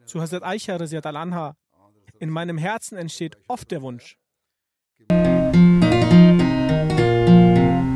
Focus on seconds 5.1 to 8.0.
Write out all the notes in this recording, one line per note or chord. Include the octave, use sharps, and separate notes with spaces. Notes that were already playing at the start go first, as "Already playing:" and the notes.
Already playing: F3 D#4
C3
F3
A#2 D#4
F4
D#4
F3
C3 D#4
D#3
F#4
A#2 F4
F3
C3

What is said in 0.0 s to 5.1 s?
zu Hazrat Aisha al-Anha, in meinem Herzen entsteht oft der Wunsch,